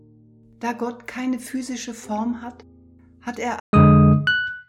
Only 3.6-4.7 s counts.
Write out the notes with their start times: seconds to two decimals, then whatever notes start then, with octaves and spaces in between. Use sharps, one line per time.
3.73 F2 D3 G#3 D#6
4.27 F#6